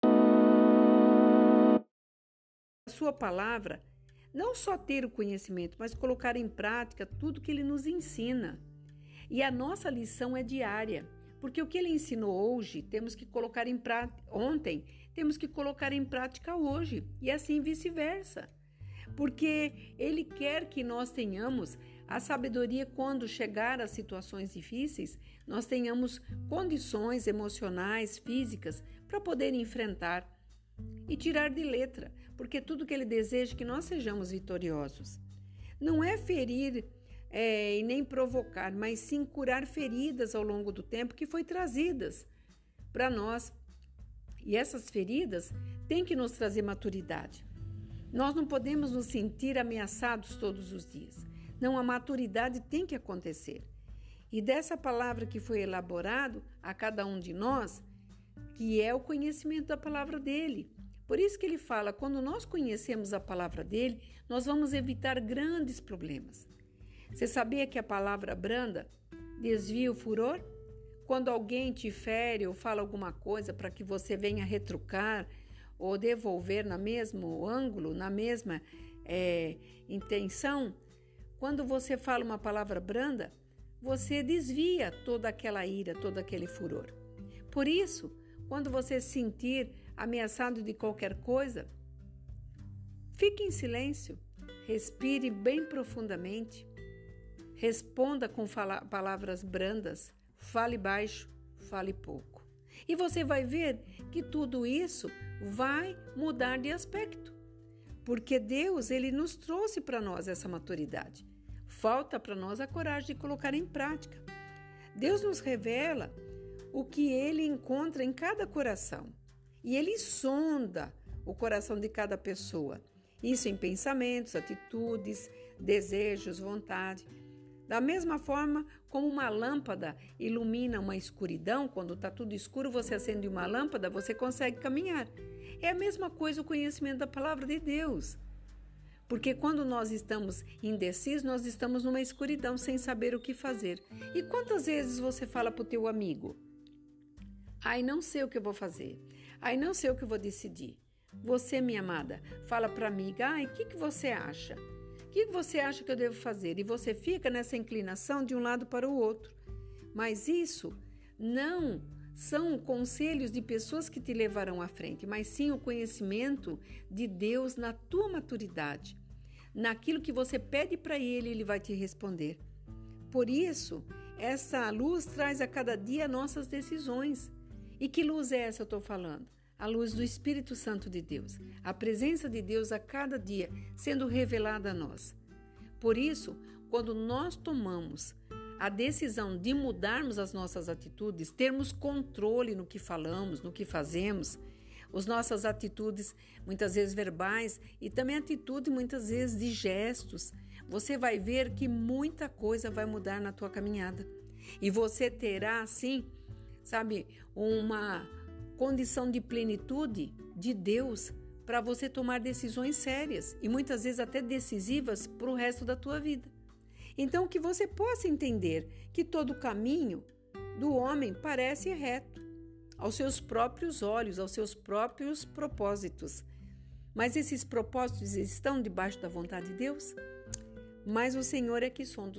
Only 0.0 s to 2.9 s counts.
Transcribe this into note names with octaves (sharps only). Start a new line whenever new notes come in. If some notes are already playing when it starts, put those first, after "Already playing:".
A3 B3 D#4 F#4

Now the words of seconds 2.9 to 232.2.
sua palavra, não só ter o conhecimento, mas colocar em prática tudo que ele nos ensina. E a nossa lição é diária, porque o que ele ensinou hoje, temos que colocar em prática ontem, temos que colocar em prática hoje, e assim vice-versa. Porque ele quer que nós tenhamos a sabedoria, quando chegar a situações difíceis, nós tenhamos condições emocionais, físicas para poder enfrentar e tirar de letra, porque tudo que ele deseja é que nós sejamos vitoriosos. Não é ferir é, e nem provocar, mas sim curar feridas ao longo do tempo que foi trazidas para nós. E essas feridas têm que nos trazer maturidade. Nós não podemos nos sentir ameaçados todos os dias. Não, a maturidade tem que acontecer. E dessa palavra que foi elaborado a cada um de nós, que é o conhecimento da palavra dele. Por isso que ele fala, quando nós conhecemos a palavra dele, nós vamos evitar grandes problemas. Você sabia que a palavra branda desvia o furor? Quando alguém te fere ou fala alguma coisa para que você venha retrucar ou devolver na mesmo ângulo, na mesma é, intenção, quando você fala uma palavra branda, você desvia toda aquela ira, todo aquele furor. Por isso, quando você se sentir ameaçado de qualquer coisa, fique em silêncio, respire bem profundamente, responda com palavras brandas, fale baixo, fale pouco. E você vai ver que tudo isso vai mudar de aspecto porque Deus ele nos trouxe para nós essa maturidade. Falta para nós a coragem de colocar em prática. Deus nos revela o que ele encontra em cada coração e ele sonda o coração de cada pessoa. Isso em pensamentos, atitudes, desejos, vontade. Da mesma forma como uma lâmpada ilumina uma escuridão, quando está tudo escuro, você acende uma lâmpada, você consegue caminhar. É a mesma coisa o conhecimento da palavra de Deus. Porque quando nós estamos indecisos, nós estamos numa escuridão sem saber o que fazer. E quantas vezes você fala para o teu amigo: Ai, não sei o que eu vou fazer. Ai, não sei o que eu vou decidir. Você, minha amada, fala para a amiga: Ai, o que, que você acha? O que você acha que eu devo fazer? E você fica nessa inclinação de um lado para o outro. Mas isso não são conselhos de pessoas que te levarão à frente, mas sim o conhecimento de Deus na tua maturidade. Naquilo que você pede para Ele, Ele vai te responder. Por isso, essa luz traz a cada dia nossas decisões. E que luz é essa eu estou falando? A luz do Espírito Santo de Deus, a presença de Deus a cada dia sendo revelada a nós. Por isso, quando nós tomamos a decisão de mudarmos as nossas atitudes, termos controle no que falamos, no que fazemos, as nossas atitudes, muitas vezes verbais, e também atitude, muitas vezes, de gestos, você vai ver que muita coisa vai mudar na tua caminhada. E você terá, assim, sabe, uma condição de plenitude de Deus para você tomar decisões sérias e muitas vezes até decisivas para o resto da tua vida. Então, que você possa entender que todo caminho do homem parece reto aos seus próprios olhos, aos seus próprios propósitos. Mas esses propósitos estão debaixo da vontade de Deus? Mas o Senhor é que sonda